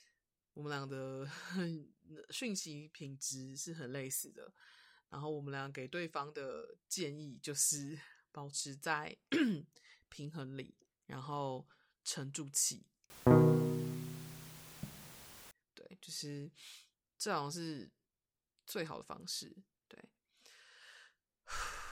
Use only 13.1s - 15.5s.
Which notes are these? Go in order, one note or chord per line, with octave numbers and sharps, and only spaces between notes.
B2 D#3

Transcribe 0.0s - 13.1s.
我们俩的讯息品质是很类似的，然后我们俩给对方的建议就是保持在平衡里，然后沉住气，